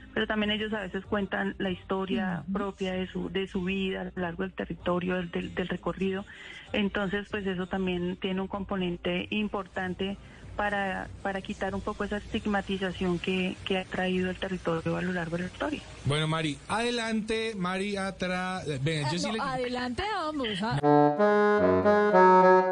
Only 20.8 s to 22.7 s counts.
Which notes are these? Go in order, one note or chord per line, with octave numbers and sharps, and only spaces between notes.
D3
G#3
F#2
G#3
F#3
F#3